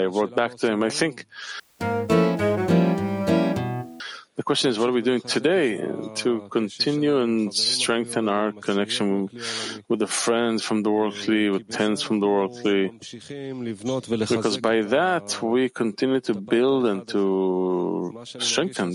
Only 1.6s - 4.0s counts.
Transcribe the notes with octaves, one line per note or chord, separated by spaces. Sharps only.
G#2 A#3
F3 A3 A#3 C#4 E4
G#2 G#3
F#3
F3 G3 A#3 C#4 E4
G#2
F3 A#3 C#4 E4
B2